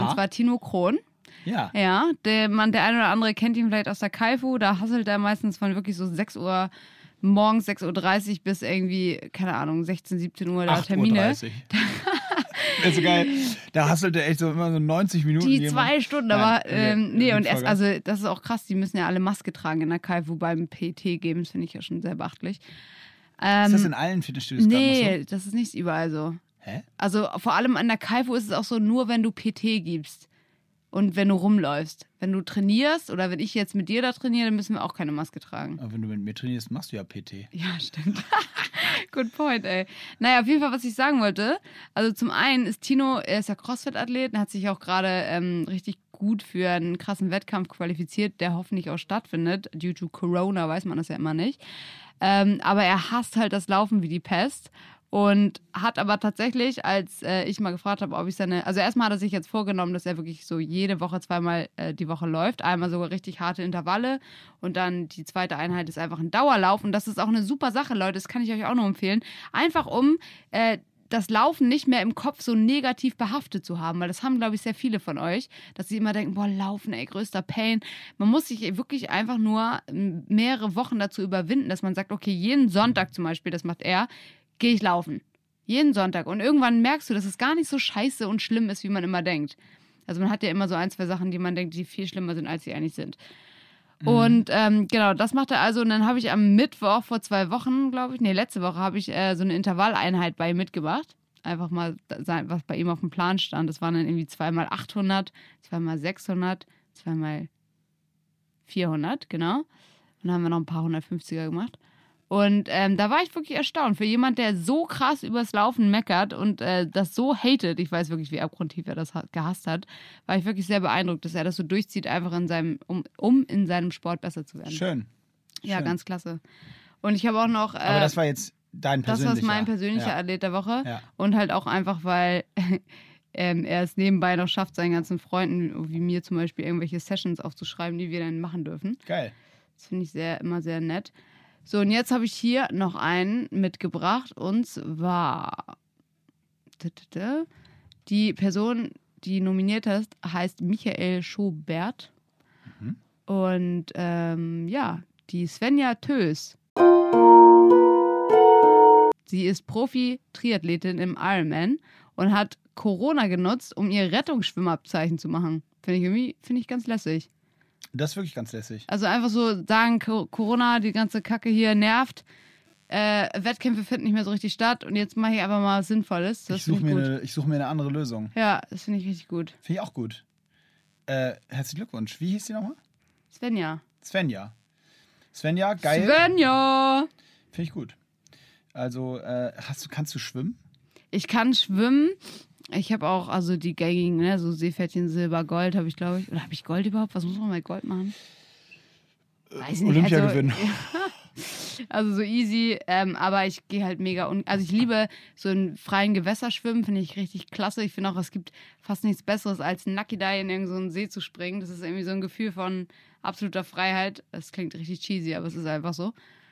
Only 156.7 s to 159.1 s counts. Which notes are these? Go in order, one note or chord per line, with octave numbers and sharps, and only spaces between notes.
F4 D#5 G5 D#6
A#3
B4
A4 A#4 F#5
D#4